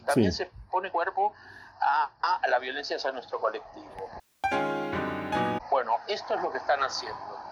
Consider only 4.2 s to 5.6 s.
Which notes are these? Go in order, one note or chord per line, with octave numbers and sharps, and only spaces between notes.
G5
D#3 G#3 C#4 F4 G#5
F#2 D3 G3 C4 D#4
A#2 F#3 B3 D#4 G#5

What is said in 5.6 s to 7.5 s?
Bueno, esto es lo que están haciendo